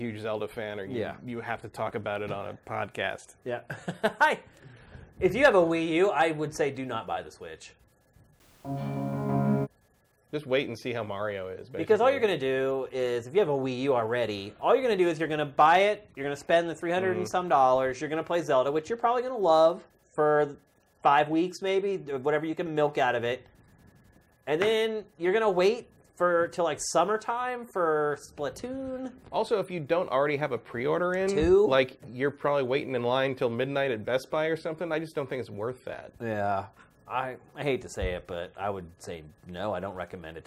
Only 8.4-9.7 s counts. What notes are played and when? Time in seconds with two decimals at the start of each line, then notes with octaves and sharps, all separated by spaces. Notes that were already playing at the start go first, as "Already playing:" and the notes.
8.65 C#3
8.80 G#3
8.96 C#3
9.13 G#3
9.29 C#3
9.45 G#3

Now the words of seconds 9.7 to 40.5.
Just wait and see how Mario is. Because all you're going to do is, if you have a Wii U already, all you're going to do is you're going to buy it, you're going to spend the 300 Mm. and some dollars, you're going to play Zelda, which you're probably going to love for five weeks maybe, whatever you can milk out of it. And then you're going to wait for till like summertime for Splatoon. Also, if you don't already have a pre-order in, Two? like you're probably waiting in line till midnight at Best Buy or something. I just don't think it's worth that. Yeah. I, I hate to say it, but I would say no, I don't recommend it